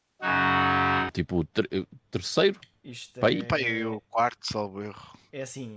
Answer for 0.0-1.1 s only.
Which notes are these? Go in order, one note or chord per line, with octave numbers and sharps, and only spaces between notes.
F#2 C#3 F#3 D#4 F#4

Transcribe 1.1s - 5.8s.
Tipo, o ter- terceiro? Isto Pai- é, e o quarto, salvo erro. é assim.